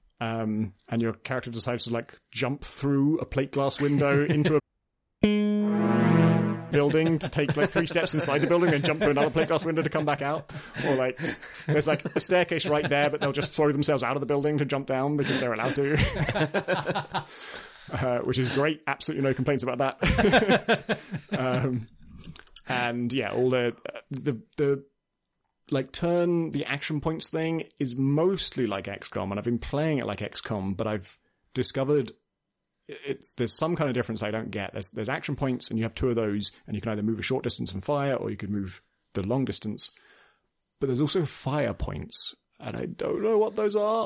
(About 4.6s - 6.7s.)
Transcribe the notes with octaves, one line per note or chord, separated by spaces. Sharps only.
G#3
A#2 E3